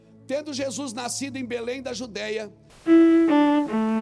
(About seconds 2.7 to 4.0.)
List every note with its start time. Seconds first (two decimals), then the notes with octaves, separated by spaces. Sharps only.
2.87 E4
3.28 D4
3.69 A3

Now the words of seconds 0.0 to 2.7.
Tendo Jesus nascido em Belém da Judéia,